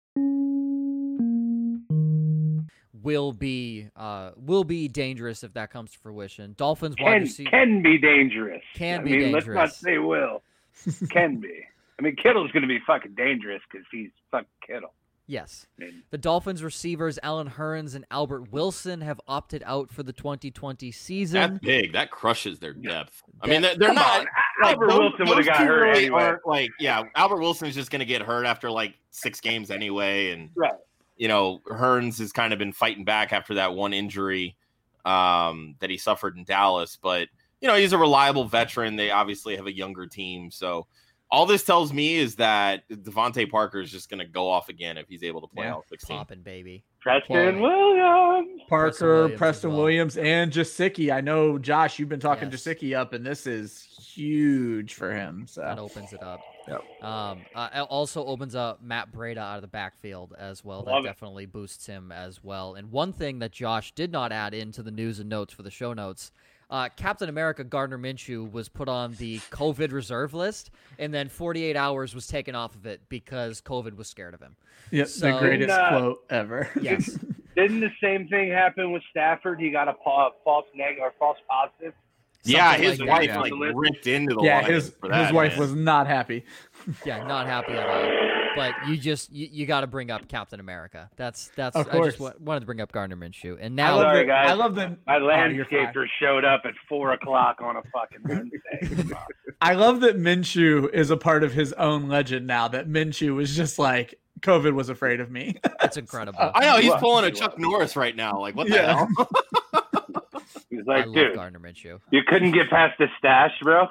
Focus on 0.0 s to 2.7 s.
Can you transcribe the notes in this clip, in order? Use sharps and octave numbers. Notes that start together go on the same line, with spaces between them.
C#4
A#3
D#3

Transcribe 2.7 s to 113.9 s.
will be uh, will be dangerous if that comes to fruition. Dolphins wide Can receiver. can be dangerous. Can I be mean, Let's not say will. can be. I mean, Kittle's going to be fucking dangerous because he's fucking Kittle. Yes. The Dolphins receivers Allen Hurns and Albert Wilson have opted out for the 2020 season. That's big. That crushes their depth. I mean, they're, they're not. like, Albert those- Wilson would have got hurt really anyway. aren't, Like, yeah, Albert Wilson's just going to get hurt after like six games anyway, and Right. you know, Hurns has kind of been fighting back after that one injury um, that he suffered in Dallas. But you know, he's a reliable veteran. They obviously have a younger team, so all this tells me is that DeVante Parker is just going to go off again if he's able to play Yeah. all 16. Popping, baby. Preston Well, Williams. Parker, Preston Preston Williams Williams, and Gesicki. I know, Josh, you've been talking Yes. Gesicki up, and this is huge for him. So That opens it up. Yep. Um, uh, it also opens up Matt Breida out of the backfield as well. That it. definitely boosts him as well. And one thing that Josh did not add into the news and notes for the show notes. Uh, Captain America Gardner Minshew was put on the COVID reserve list, and then 48 hours was taken off of it because COVID was scared of him. yep, So- the greatest Uh, quote ever. Yes, Didn't the same thing happen with Stafford? He got a pa- false negative or false positive. Yeah, his like wife that. like ripped into the yeah, Lions his for that, his wife man. was not happy. yeah, not happy at all. But you just you, you got to bring up Captain America. That's that's Of course. I just course. wa- wanted to bring up Gardner Minshew, and I now love Sorry, that. guys. I love that. My Oh, you're fine. showed up at four o'clock on a fucking Wednesday. I love that Minshew is a part of his own legend now. That Minshew was just like COVID was afraid of me. That's incredible. I know he's pulling a Chuck Norris right now. Like what the Yeah. hell? He's I like, love dude, Gardner Minshew. you couldn't get past the stash, bro.